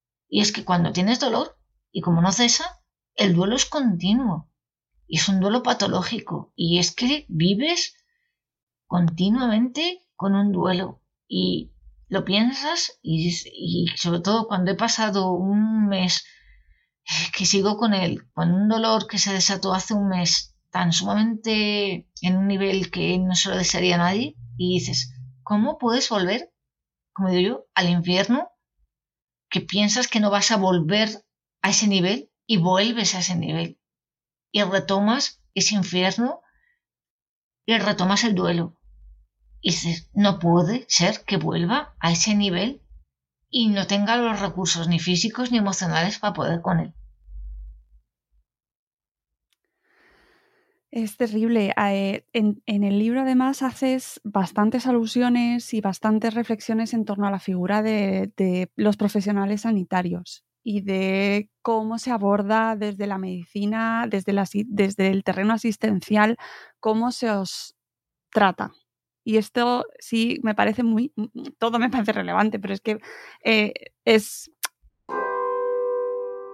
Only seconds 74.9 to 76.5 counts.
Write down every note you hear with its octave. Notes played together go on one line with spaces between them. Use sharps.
G4 B4 C5 C6